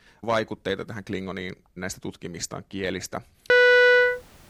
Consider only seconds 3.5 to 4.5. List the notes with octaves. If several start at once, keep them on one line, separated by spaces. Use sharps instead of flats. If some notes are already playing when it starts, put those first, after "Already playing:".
Already playing: B4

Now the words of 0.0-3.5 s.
vaikutteita tähän Klingoniin näistä tutkimistaan kielistä